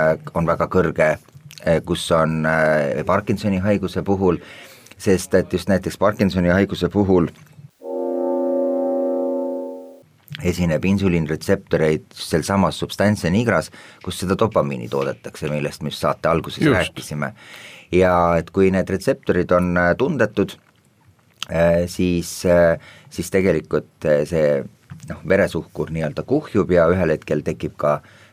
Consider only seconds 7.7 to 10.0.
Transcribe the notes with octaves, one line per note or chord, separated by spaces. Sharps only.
C4 D4 F4 G4 A#4 C#5